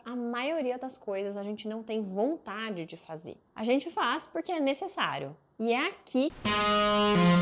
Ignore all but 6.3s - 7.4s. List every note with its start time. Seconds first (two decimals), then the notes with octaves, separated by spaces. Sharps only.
6.45 G#3
7.15 F3